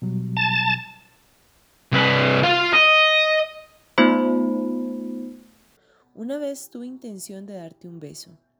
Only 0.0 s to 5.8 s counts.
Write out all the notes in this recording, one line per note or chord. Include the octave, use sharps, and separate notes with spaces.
B2 F#3 G3
A5
C2 B4
F4 F5
D#5
A3 B3 D#4 F4 C5 B5